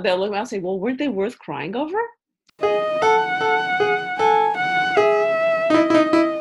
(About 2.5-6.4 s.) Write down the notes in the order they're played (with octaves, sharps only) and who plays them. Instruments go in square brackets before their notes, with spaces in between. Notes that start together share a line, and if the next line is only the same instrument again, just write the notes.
[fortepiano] G#4 [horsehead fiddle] D#5
[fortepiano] A4 [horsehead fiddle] F#5
[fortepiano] A4
G#4
[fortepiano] A4 [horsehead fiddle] G#5
[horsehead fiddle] F#5
[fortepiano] G#4 [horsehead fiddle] E5
[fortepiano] D#4
[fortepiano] E4 [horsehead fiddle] D#5
[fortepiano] E4
D#4
E4